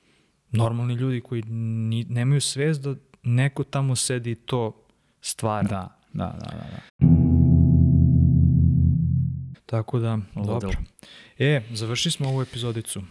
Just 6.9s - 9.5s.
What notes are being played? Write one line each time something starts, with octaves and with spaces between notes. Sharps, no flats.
F1 E2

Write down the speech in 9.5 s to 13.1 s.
Tako da, Ludilo. dobro. E, završili smo ovu epizodicu.